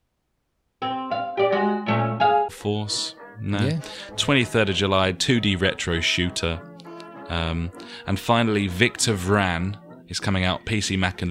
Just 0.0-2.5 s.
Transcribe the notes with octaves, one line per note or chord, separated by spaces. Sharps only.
C4
F5
G4 D5
G#3 F#4
A#2 A3 C#4
G#4 F5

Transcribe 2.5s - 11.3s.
Force. No. Yeah. 23rd of July, 2D retro shooter. Um, and finally, Victor Vran is coming out PC, Mac, and